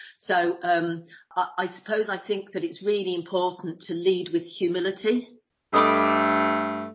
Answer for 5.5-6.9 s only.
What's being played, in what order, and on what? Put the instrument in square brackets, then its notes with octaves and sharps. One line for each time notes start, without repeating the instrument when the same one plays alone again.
[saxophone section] G2 A3 [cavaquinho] D#5 B5 D6